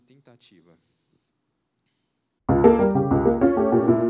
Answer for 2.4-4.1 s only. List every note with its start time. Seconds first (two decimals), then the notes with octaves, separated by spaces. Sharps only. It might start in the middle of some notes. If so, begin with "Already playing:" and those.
2.49 C#2 F4
2.64 A#3 A4
2.79 G3 A#4
2.95 C#3 G4
3.11 C#2
3.25 A#3
3.41 C#4 F4
3.57 A3 G4
3.72 A#2 G4
3.88 A#2 E4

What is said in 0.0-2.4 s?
tentativa.